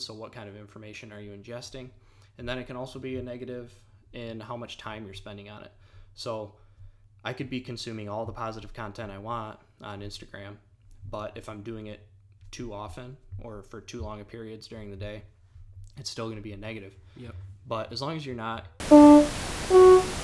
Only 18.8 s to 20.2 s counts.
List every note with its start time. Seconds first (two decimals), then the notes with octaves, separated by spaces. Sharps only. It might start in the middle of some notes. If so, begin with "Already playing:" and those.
18.91 D4
19.71 F#4